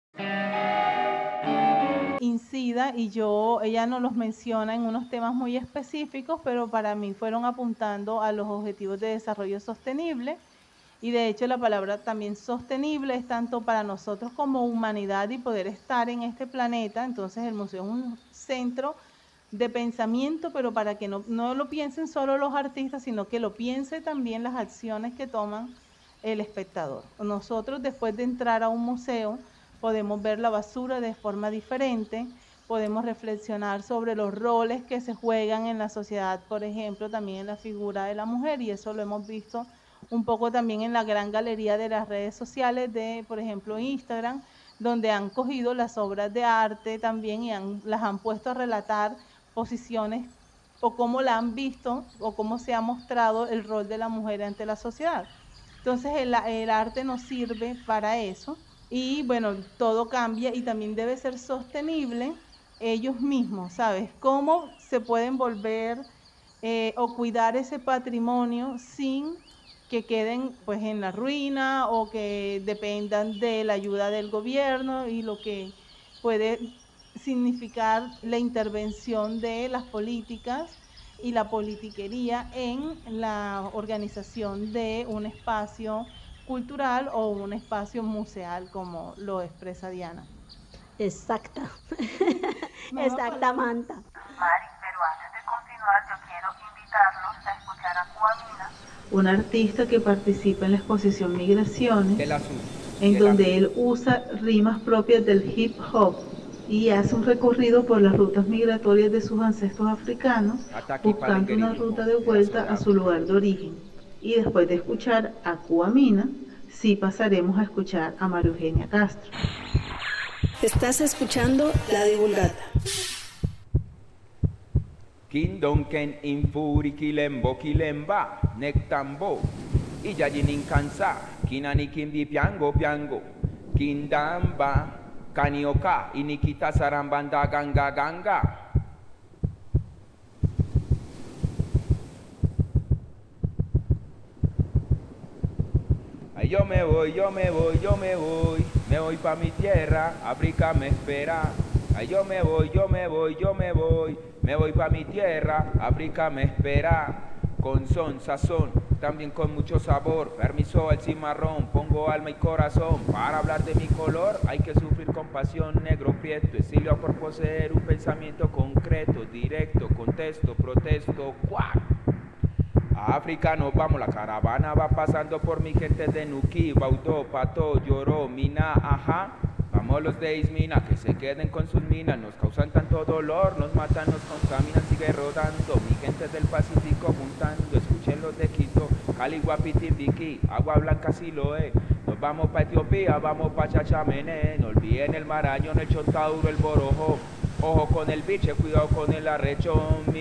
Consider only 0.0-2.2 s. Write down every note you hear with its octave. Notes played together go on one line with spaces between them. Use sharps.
G3 D#5 F#5
G4 G#5
D#2 A3 D4 G5
F#2 C#4 C#5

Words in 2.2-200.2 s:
incida y yo, ella nos los menciona en unos temas muy específicos, pero para mí fueron apuntando a los objetivos de desarrollo sostenible y de hecho la palabra también sostenible es tanto para nosotros como humanidad y poder estar en este planeta. Entonces el museo es un centro de pensamiento, pero para que no, no lo piensen solo los artistas, sino que lo piense también las acciones que toman el espectador. Nosotros después de entrar a un museo podemos ver la basura de forma diferente, podemos reflexionar sobre los roles que se juegan en la sociedad, por ejemplo, también en la figura de la mujer, y eso lo hemos visto un poco también en la gran galería de las redes sociales de, por ejemplo, Instagram, donde han cogido las obras de arte también y las han puesto a relatar posiciones o cómo la han visto o cómo se ha mostrado el rol de la mujer ante la sociedad. Entonces el, arte nos sirve para eso y bueno, todo cambia y también debe ser sostenible ellos mismos, ¿sabes? ¿Cómo se pueden volver eh, o cuidar ese patrimonio sin que queden pues en la ruina o que dependan de la ayuda del gobierno y lo que puede significar la intervención de las políticas y la politiquería en la organización de un espacio cultural o un espacio museal como lo expresa Diana. Exacta, exacta Manta. Mari, pero antes de continuar yo quiero invitarlos a escuchar a Cuamina un artista que participa en la exposición Migraciones, en donde él usa rimas propias del hip hop y hace un recorrido por las rutas migratorias de sus ancestros africanos, buscando una ruta de vuelta a su lugar de origen. Y después de escuchar a Cuamina, sí pasaremos a escuchar a María Eugenia Castro. Estás escuchando La Divulgata. Kindonken infuri kilembo kilemba nektambo ijajinin kansa kinani kimbi piango piango kindamba kanioka inikita sarambanda ganga ganga Ay, yo me voy, yo me voy, yo me voy, me voy pa mi tierra, África me espera. Ay, yo me voy, yo me voy, yo me voy, me voy pa mi tierra, África me espera. Con son, sazón, también con mucho sabor. Permiso al cimarrón, pongo alma y corazón. Para hablar de mi color hay que sufrir con pasión, negro prieto. Exilio por poseer un pensamiento concreto, directo, contesto, protesto, cuac. África nos vamos, la caravana va pasando por mi gente de Nuki, Baudó, Pato, Lloró, Mina, ajá. Los de Ismina, que se queden con sus minas, nos causan tanto dolor, nos matan, nos contaminan, sigue rodando. Mi gente del Pacífico juntando, escuchen los de Quito, Cali, Guapitimbiqui, Agua Blanca, Siloé. Nos vamos pa' Etiopía, vamos pa' Chachamené, no olviden el Marañón, el Chontaduro, el Borojo. Ojo con el biche, cuidado con el arrechón, mi